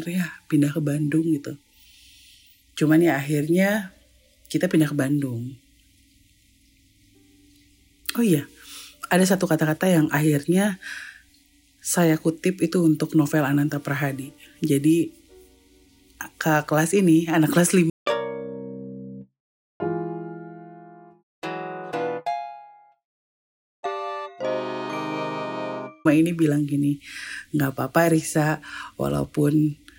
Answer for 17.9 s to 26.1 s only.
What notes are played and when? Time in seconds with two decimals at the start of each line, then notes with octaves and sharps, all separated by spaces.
18.07 C2 A#4 C#5 D5
19.80 E3 G#3 F4
21.43 E3 F#3 G#3
21.93 B2 E3 B3 D4 F4 B4
22.26 F5 G#5
23.84 G4 D5 F5 A5
24.40 C3 G#3 D#4 F#4 C5 D#5
24.90 D#3 D6 D7
25.44 D#3 F3